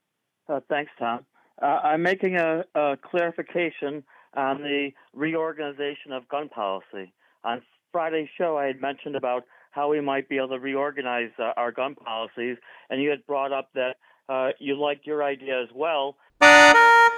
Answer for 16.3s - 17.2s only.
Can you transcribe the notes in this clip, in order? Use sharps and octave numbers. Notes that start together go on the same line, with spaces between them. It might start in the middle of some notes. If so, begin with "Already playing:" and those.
D4 D5 F#5 A#5 D6 D#6
A#4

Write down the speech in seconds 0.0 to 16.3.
Uh, thanks, Thom. Uh, I'm making a, a clarification on the reorganization of gun policy. On Friday's show, I had mentioned about how we might be able to reorganize uh, our gun policies, and you had brought up that uh, you liked your idea as well.